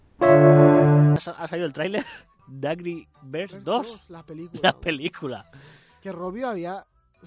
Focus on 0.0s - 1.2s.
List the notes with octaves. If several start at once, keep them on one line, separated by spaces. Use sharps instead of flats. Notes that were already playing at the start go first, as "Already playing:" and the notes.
D3 F4 C#5 E5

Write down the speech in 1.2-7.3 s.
ha salido el tráiler de Angry Birds 2, La película. la película. Que Robio había. O